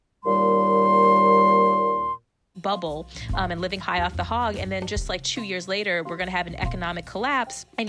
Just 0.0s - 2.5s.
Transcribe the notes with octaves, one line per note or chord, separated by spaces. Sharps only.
D#2 A#2 G3 C6